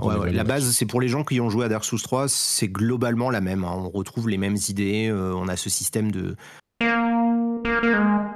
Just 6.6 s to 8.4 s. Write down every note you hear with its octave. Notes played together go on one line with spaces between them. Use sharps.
A#3
A#3
A#3
G#3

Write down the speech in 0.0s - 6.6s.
la base, c'est pour les gens qui ont joué à Dark Souls 3, c'est globalement la même. Hein. On retrouve les mêmes idées. Euh, on a ce système de